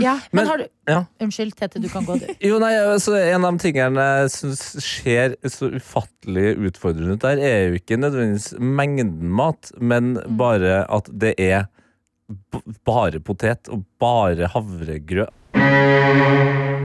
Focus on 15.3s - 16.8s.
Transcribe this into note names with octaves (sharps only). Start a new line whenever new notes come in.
C#3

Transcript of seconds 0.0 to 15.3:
Ja, Men Men- har du Ja. Unnskyld, Tete, du kan gå, du. Jo, nei, altså, En av de tingene jeg syns ser så ufattelig utfordrende ut der, er jo ikke nødvendigvis mengden mat, men bare at det er bare potet og bare havregrøt.